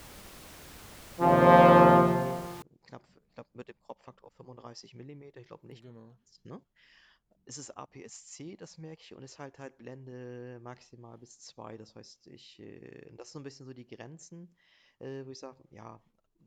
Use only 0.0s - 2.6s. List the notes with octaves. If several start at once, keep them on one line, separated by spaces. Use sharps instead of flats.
D#2 C3 F3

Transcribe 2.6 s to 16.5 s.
knapp, knapp mit dem Kropffaktor auf 35 Millimeter, ich glaube nicht Genau. ne? Es ist APS-C, das merke ich, und ist halt halt Blende maximal bis 2. Das heißt, ich, äh, das sind so ein bisschen so die Grenzen, äh, wo ich sage, ja,